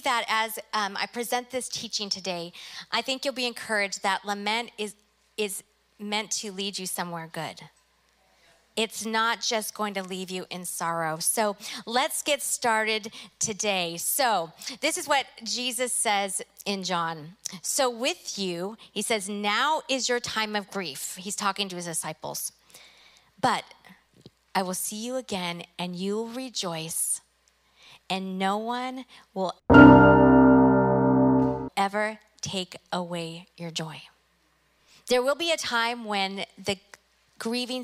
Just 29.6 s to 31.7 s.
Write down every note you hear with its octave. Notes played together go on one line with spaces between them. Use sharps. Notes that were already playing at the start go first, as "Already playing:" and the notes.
C2 D4 F6